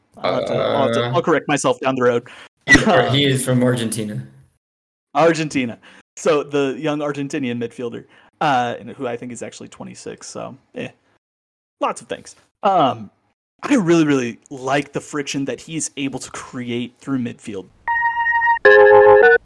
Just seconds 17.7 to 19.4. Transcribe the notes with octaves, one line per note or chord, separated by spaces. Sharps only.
A#5
G#4 C5 G#5 A5
A#4 F#5 A5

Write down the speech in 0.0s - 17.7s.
I'll, to, I'll, to, uh, I'll correct myself down the road. he is from Argentina. Argentina. So the young Argentinian midfielder, uh, who I think is actually 26. So, eh, lots of things. Um, I really, really like the friction that he's able to create through midfield.